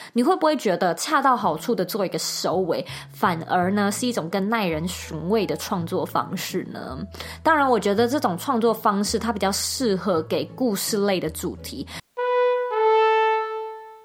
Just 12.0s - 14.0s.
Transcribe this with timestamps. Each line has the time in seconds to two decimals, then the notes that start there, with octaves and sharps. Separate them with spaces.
12.18 B4
12.72 A4